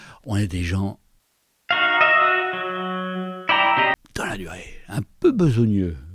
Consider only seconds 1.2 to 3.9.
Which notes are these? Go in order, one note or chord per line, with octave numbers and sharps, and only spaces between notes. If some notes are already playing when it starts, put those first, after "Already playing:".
D#4 F#4 F5
D#5 E5
F#4
F#3
E4 D5 G5 A#5
C#3 G4 D#5 A#5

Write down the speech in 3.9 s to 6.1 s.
dans la durée, un peu besogneux,